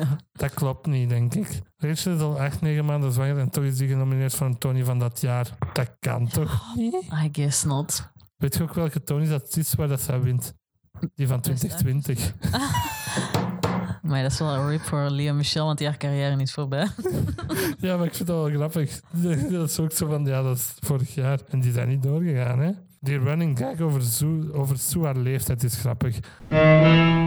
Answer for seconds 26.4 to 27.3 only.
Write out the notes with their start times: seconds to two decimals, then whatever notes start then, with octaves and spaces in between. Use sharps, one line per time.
26.52 D#3
26.82 E3